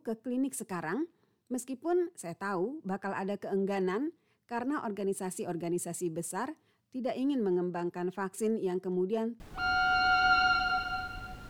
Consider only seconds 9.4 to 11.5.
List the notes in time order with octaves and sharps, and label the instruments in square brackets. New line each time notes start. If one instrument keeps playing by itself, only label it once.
[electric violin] F#5 F6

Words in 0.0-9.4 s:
ke klinik sekarang, meskipun saya tahu bakal ada keengganan karena organisasi-organisasi besar tidak ingin mengembangkan vaksin yang kemudian